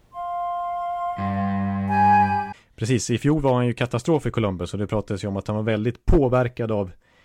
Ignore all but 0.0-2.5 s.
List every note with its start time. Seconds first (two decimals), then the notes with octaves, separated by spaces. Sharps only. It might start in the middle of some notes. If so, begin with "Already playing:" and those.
0.13 F5 C6
1.18 G2
1.89 G4 G#5 B5 G6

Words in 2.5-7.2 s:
Precis, i fjol var han ju katastrof i Columbus och det pratades ju om att han var väldigt påverkad av